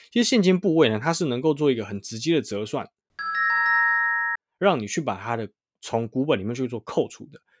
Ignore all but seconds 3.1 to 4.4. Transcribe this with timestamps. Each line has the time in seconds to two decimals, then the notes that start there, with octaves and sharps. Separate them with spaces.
3.19 E6 G#6
3.34 E6 A#6
3.50 A#5 G#6
3.66 E6 A#6